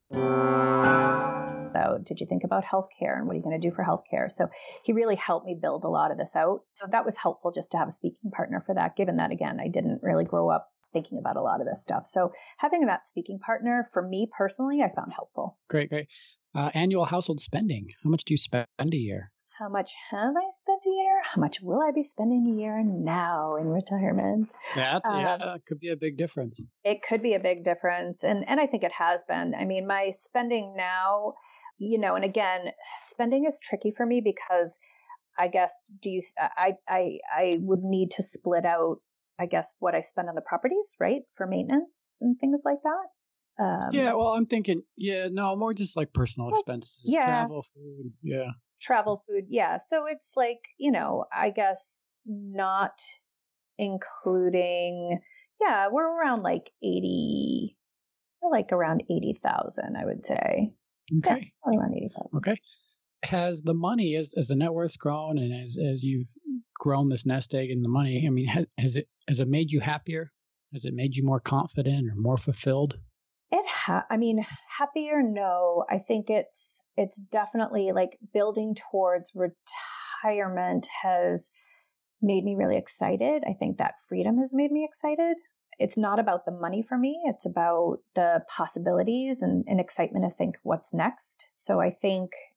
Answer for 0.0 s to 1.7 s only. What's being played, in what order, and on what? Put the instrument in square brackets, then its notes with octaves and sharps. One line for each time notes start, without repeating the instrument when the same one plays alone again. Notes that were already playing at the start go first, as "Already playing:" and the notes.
[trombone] A2 [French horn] C3 [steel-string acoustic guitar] B3 G4
[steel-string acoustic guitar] D#2 D3 C4 [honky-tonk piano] G#5 E6 F#6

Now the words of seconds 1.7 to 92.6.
out. Did you think about healthcare and what are you gonna do for healthcare? So he really helped me build a lot of this out. So that was helpful just to have a speaking partner for that, given that again, I didn't really grow up thinking about a lot of this stuff. So having that speaking partner for me personally, I found helpful. Great, great. Uh, annual household spending. How much do you spend a year? How much have I spent a year? How much will I be spending a year now in retirement? That, um, yeah, that could be a big difference. It could be a big difference. And, and I think it has been. I mean, my spending now, you know, and again, spending is tricky for me because I guess do you, I, I, I would need to split out, I guess, what I spend on the properties, right? For maintenance and things like that. Um, yeah, well, I'm thinking, yeah, no, more just like personal expenses, yeah. travel, food, yeah travel food. Yeah. So it's like, you know, I guess not including, yeah, we're around like 80, we're like around 80,000, I would say. Okay. Yeah, around 80,000. Okay. Has the money, as, as the net worth's grown and as, as you've grown this nest egg and the money, I mean, has, has it, has it made you happier? Has it made you more confident or more fulfilled? Ha- I mean, happier, no. I think it's, it's definitely like building towards retirement has made me really excited. I think that freedom has made me excited. It's not about the money for me. It's about the possibilities and, and excitement to think what's next. So I think